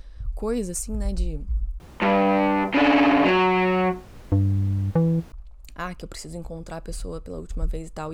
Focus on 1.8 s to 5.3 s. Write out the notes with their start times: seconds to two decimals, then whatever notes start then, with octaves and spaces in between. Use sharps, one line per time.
2.02 G2
2.74 C#3 D4
3.25 F#3
4.32 G2
4.95 E3